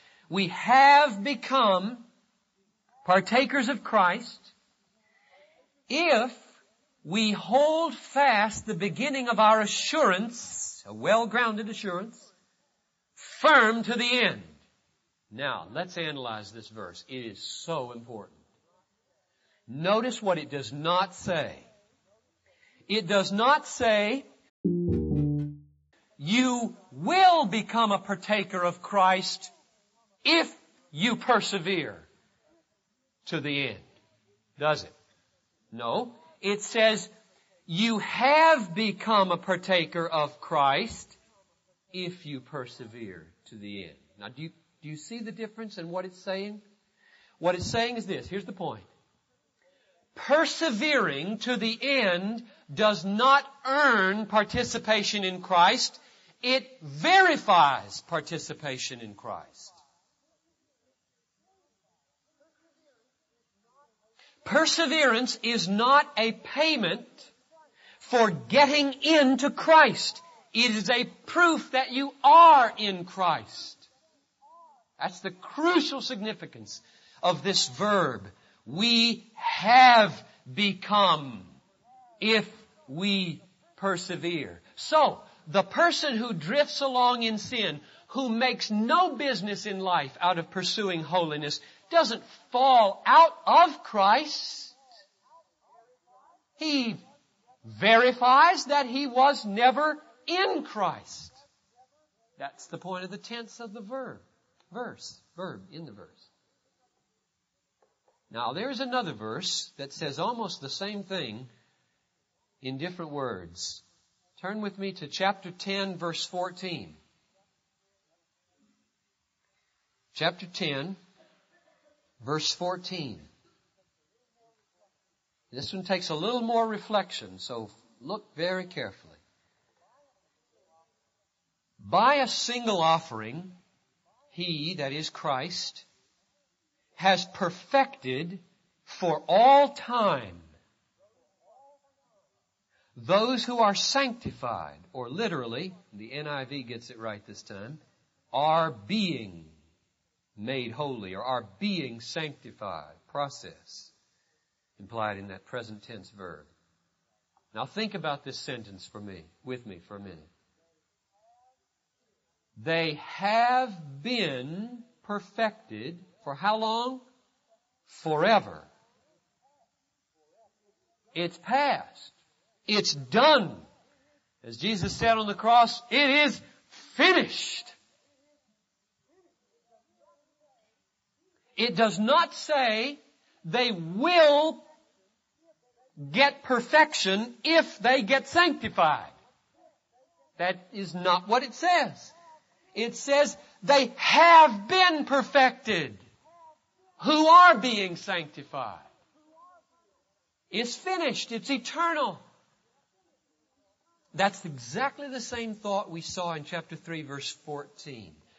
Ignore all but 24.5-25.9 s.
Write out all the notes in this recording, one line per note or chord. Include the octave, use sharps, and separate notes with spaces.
F3
D#2
D3